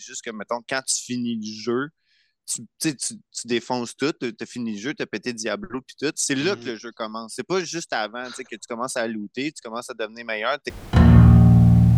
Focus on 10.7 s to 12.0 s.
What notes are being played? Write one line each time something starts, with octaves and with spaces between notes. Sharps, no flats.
A#1 D#2